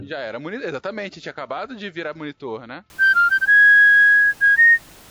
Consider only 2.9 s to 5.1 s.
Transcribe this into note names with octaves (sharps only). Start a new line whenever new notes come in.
G6
F6
G6
G6
G#6
G#6
A#6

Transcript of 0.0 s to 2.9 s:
Já era monitor. Exatamente, tinha acabado de virar monitor, né?